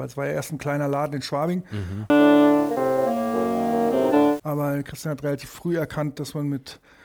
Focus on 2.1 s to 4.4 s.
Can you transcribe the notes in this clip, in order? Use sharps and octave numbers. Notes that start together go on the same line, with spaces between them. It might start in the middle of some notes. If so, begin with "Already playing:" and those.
Already playing: D3 D4
A2
A2
A2
A#3
A2 C3 C4
A2
A#3
A2
F#2
D#3
F#2
A2 C3 C4
D#4
A2 D3 D4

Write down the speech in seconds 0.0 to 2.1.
Also es war ja erst ein kleiner Laden in Schwabing, mhm.